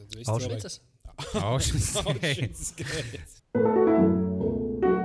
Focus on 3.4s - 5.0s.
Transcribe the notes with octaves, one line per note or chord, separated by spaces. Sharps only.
A2 A3 B4
A4
F#4
E4
F#2 F#3 A3
C#2 B2 A3
F#3 A3 F#4